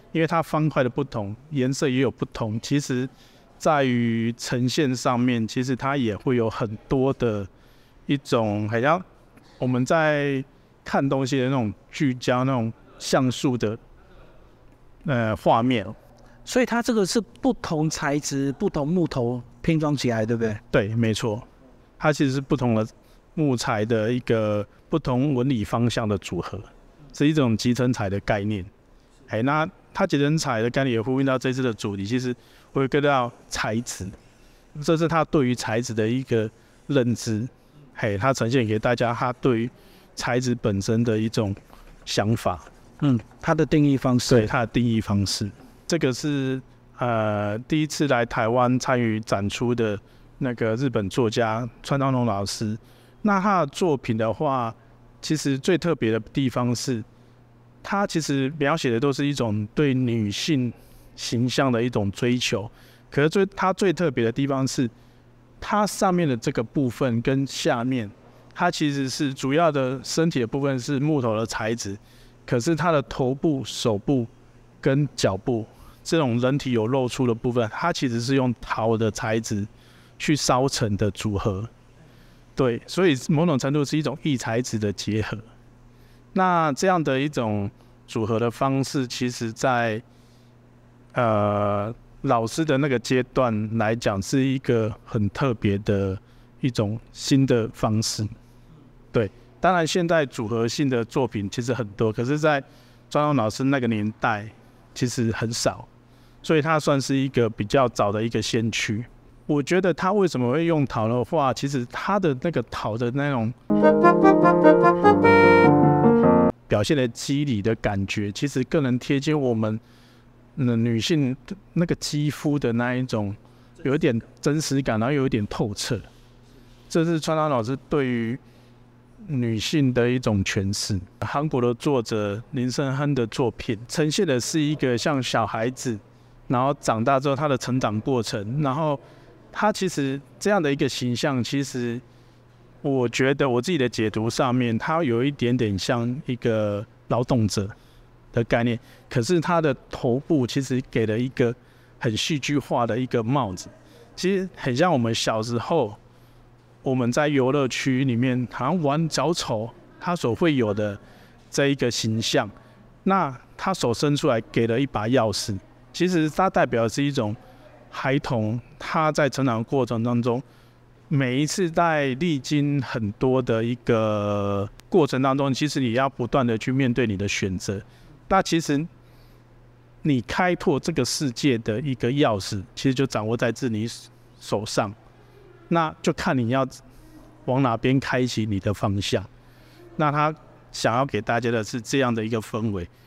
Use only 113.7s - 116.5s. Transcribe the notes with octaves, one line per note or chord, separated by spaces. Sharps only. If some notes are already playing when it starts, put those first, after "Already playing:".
Already playing: D#3 G#3
D#4 A#4
F3 F4
D#4 G4
F3 F4
D#4 A#4
F3 F4
G2 G#4
G2 A#4
F3
D3
D3
A#3
F2